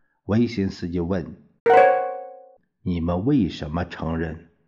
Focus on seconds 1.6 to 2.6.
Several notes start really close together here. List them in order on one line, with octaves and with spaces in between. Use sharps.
A#4 F#5 C5 C#5